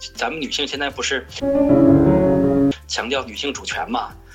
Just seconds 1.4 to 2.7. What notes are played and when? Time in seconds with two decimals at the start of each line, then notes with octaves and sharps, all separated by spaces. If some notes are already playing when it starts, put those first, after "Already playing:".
1.41 C#4
1.55 D4
1.69 C#3 C#4 E4
1.87 D2
2.06 F#3
2.25 C#3
2.43 C#3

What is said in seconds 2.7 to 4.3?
强调女性主权嘛？